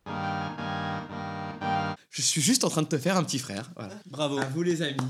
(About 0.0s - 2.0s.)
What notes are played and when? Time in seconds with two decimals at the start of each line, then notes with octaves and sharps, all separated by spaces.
0.06 G2 D#3 A#3 G#4
0.23 G5
0.41 G#5
0.58 G2 D#3 A#3 G#5
1.09 G2 D#3 A#3
1.61 G2 D#3 A#3 G5
1.75 F5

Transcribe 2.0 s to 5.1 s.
Je suis juste en train de te faire un petit frère. Voilà. Bravo. À vous les amis.